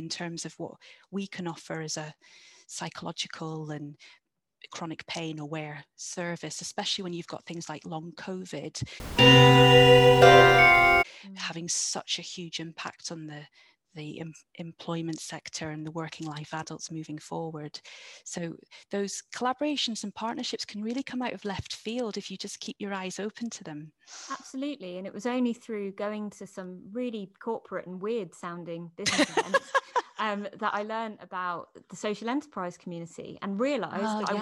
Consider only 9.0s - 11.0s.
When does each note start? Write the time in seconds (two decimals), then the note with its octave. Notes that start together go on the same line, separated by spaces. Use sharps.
9.19 C3 B3 B4 F7
10.22 C4 F4 G4
10.59 C7 C#7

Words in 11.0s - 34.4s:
mm. having such a huge impact on the the em- employment sector and the working life adults moving forward. So those collaborations and partnerships can really come out of left field if you just keep your eyes open to them. Absolutely. And it was only through going to some really corporate and weird sounding business events. Um, that I learned about the social enterprise community and realized oh, that yeah.